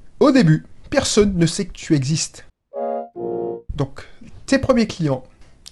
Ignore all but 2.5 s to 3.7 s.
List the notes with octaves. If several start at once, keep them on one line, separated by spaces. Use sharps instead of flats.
A#3 G#4 B4 C#5 D#5 F5
A#1 C3 F#3 F4 G#4 A#4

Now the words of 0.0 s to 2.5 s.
au début, personne ne sait que tu existes.